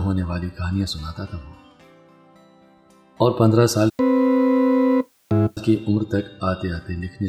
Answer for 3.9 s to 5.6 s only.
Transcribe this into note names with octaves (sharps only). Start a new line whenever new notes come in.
C4 B4
G#2 E4